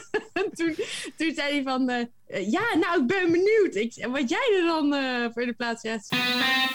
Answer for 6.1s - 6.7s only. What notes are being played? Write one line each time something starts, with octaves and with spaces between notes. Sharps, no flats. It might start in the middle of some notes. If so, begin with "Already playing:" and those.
B3
C4